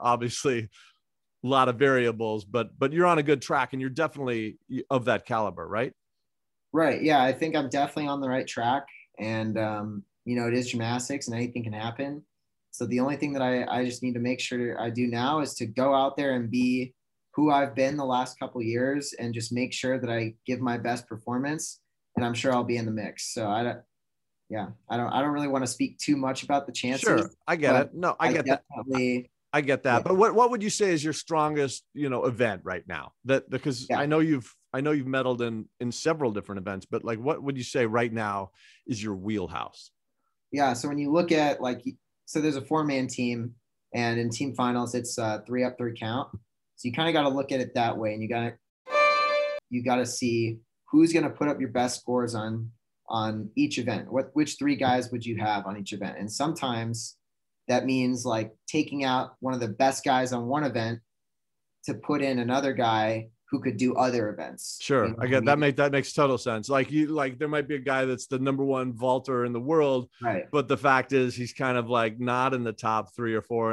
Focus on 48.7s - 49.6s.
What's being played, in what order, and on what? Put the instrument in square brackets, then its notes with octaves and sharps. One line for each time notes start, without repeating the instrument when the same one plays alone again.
[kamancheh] C5 D5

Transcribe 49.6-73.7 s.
you got to see who's going to put up your best scores on on each event. What which three guys would you have on each event? And sometimes that means like taking out one of the best guys on one event to put in another guy who could do other events. Sure. You know I get I mean? that make that makes total sense. Like you like there might be a guy that's the number one vaulter in the world, right? But the fact is he's kind of like not in the top three or four